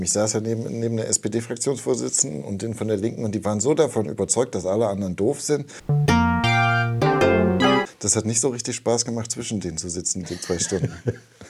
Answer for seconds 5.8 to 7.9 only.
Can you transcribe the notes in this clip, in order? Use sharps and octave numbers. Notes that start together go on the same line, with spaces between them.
D3
F2 A#3 A#4
A#2 F5 G5 D6
D3 D#3 C4 G4
F#2 A3 F4 C5
C3 G3 G#4 B5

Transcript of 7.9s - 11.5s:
Das hat nicht so richtig Spaß gemacht, zwischen denen zu sitzen, die zwei Stunden.